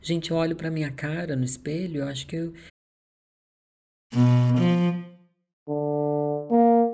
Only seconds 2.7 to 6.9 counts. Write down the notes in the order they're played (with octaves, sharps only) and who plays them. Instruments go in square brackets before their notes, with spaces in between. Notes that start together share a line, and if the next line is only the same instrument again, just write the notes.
[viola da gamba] B2
F3
[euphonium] D3
A#3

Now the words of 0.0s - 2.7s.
Gente, eu olho pra minha cara no espelho. Eu acho que eu